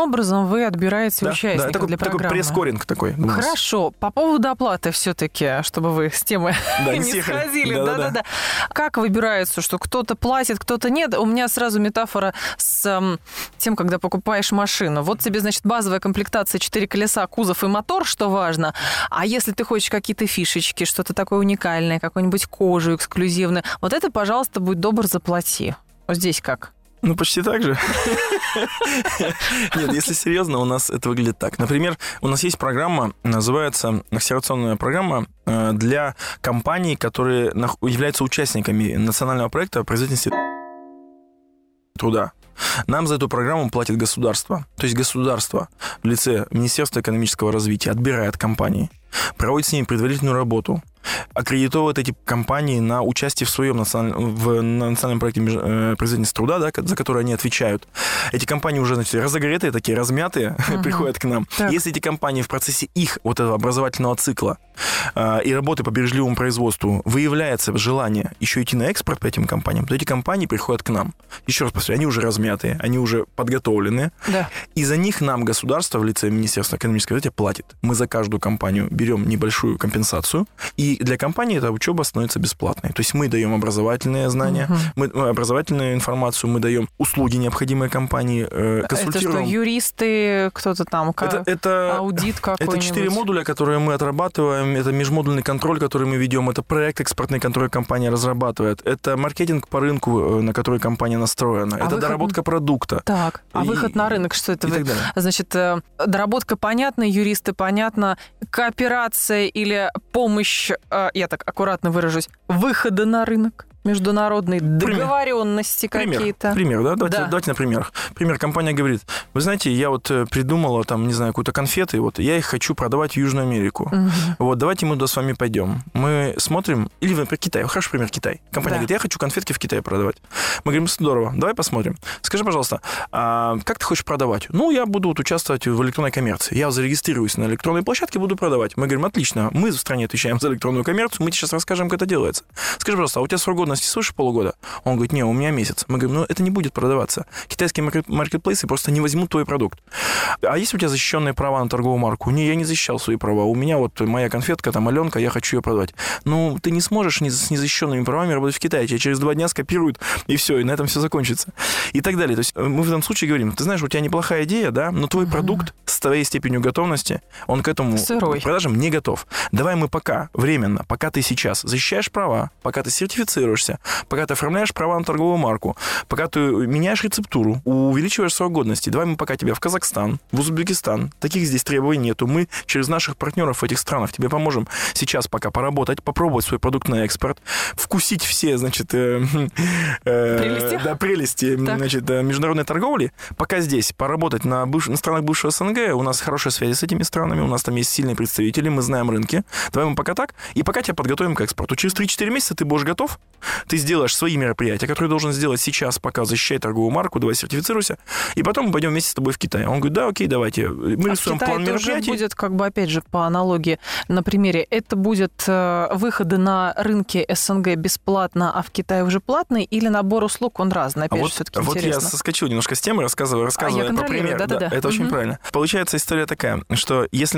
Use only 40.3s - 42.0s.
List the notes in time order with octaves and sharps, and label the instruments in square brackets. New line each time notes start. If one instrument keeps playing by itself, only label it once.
[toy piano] C#4 F4 A#4 D#5 F5